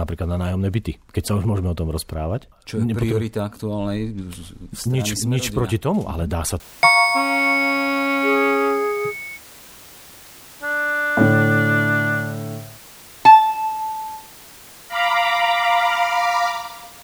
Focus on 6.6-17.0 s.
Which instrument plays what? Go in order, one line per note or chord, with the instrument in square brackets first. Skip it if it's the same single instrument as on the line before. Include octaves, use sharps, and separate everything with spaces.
[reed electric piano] F5 A#5 C#6 [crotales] C#7
[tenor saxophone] C#4
[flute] G#4
[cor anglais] D4
[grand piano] A2 D3
[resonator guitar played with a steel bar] A5
[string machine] F5 A#5 B5 D6